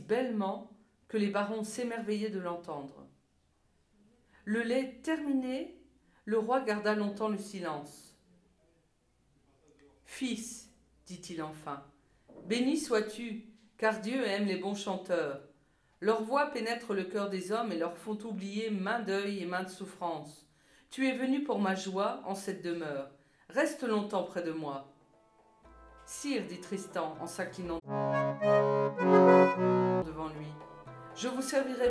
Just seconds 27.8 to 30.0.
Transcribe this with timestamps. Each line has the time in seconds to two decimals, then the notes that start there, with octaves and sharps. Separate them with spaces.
27.85 C#3 G#3
28.12 C#5
28.41 C#3 G#3 D#5
28.98 C#3 F#3 B4
29.12 G#4
29.26 B4
29.54 B2 F#3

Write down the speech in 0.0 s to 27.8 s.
bellement que les barons s'émerveillaient de l'entendre. Le lait terminé, le roi garda longtemps le silence. Fils, dit-il enfin, béni sois-tu, car Dieu aime les bons chanteurs. Leurs voix pénètrent le cœur des hommes et leur font oublier main deuil et main de souffrance. Tu es venu pour ma joie en cette demeure. Reste longtemps près de moi. Sire, dit Tristan en s'inclinant